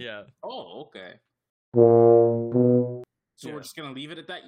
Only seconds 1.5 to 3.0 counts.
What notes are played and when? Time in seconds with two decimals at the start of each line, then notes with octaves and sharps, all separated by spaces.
1.76 A#2
2.53 B2